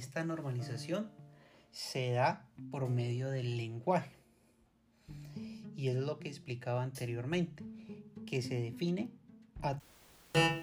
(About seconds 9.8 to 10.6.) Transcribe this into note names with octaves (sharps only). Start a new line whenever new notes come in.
E3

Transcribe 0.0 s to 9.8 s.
esta normalización se da por medio del lenguaje. Y es lo que explicaba anteriormente, que se define a